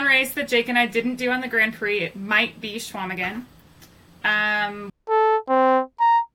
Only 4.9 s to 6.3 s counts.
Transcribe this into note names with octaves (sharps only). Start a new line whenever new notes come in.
A4
C4
A#5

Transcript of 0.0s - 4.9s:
race that Jake and I didn't do on the Grand Prix, it might be Chequamegon. Um,